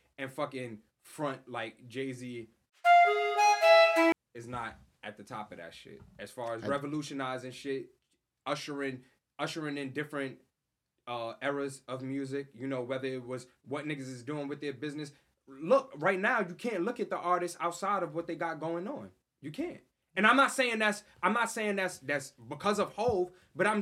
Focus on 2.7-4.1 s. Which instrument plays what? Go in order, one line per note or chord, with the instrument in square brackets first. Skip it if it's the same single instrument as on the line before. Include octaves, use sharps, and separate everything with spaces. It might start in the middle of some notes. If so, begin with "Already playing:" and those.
[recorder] F5
G#4
G#5
E5
E4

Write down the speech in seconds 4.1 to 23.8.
is not at the top of that shit. As far as revolutionizing shit, ushering ushering in different uh, eras of music. You know, whether it was what niggas is doing with their business. Look, right now you can't look at the artists outside of what they got going on. You can't. And I'm not saying that's I'm not saying that's that's because of Hove, but I'm